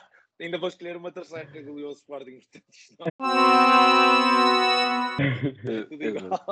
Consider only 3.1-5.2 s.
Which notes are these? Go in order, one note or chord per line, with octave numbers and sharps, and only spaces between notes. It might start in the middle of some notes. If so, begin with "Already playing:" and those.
B3 C4 F#4 E6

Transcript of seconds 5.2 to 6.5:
Tudo